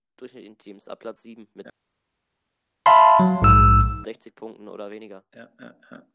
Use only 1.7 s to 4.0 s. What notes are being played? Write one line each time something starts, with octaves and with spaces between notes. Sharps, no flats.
E5 F5 A5 B5 C6
F#3
A#1 G#2 E6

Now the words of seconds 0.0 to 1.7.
durchschnittlichen Teams ab Platz 7 mit Ja.